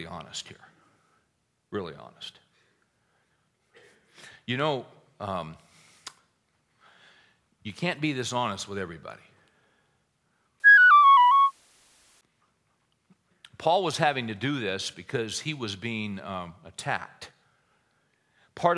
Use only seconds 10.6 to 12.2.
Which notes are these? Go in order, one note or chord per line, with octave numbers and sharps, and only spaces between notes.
G#6
F#6
D6
C#6
B5
C#6